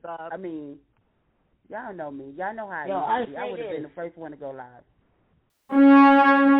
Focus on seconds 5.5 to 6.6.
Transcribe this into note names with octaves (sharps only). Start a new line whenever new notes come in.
C#4